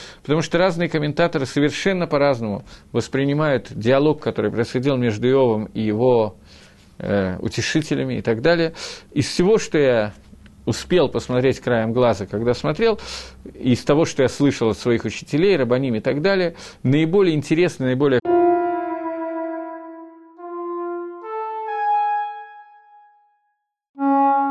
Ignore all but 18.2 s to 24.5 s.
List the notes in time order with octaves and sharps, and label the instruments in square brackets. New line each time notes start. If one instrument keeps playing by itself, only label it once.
[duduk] E4 [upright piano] F4
[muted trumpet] F4
A4
G#5
[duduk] C#4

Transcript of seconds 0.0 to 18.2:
потому что разные комментаторы совершенно по-разному воспринимают диалог, который происходил между Иовом и его э, утешителями и так далее. Из всего, что я успел посмотреть краем глаза, когда смотрел, из того, что я слышал от своих учителей, рабаним и так далее, наиболее интересный, наиболее